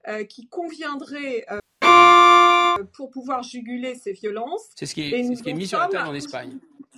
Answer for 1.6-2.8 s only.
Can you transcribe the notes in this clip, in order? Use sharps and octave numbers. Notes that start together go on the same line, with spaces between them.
F4 D6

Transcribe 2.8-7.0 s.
pour pouvoir juguler ces violences. C'est ce qui est, ce qui est mis sur la table en Espagne.